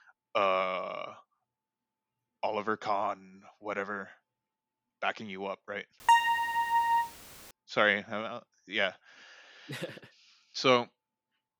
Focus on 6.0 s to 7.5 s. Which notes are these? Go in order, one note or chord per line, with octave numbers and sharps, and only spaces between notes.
A#5